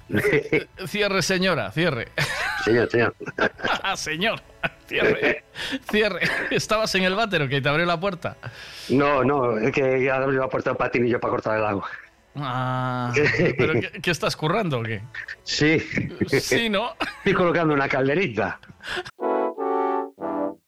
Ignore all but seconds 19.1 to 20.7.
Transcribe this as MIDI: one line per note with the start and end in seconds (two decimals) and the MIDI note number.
19.21 19.47 58
19.21 19.47 61
19.21 19.47 64
19.21 19.47 66
19.21 19.47 69
19.21 19.47 71
19.58 20.04 61
19.58 20.04 66
19.58 20.04 67
19.58 20.04 69
20.20 20.47 40
20.20 20.47 43
20.20 20.47 52
20.20 20.47 62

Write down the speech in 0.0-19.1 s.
Cierre, señora, cierre. Señor, señor. Ah, señor. Cierre. Cierre. ¿Estabas en el váter o que te abrió la puerta? No, no, es que ya abrió la puerta del patinillo para cortar el agua. Ah, ¿pero qué, qué estás currando o qué? Sí. Sí, ¿no? Estoy colocando una calderita.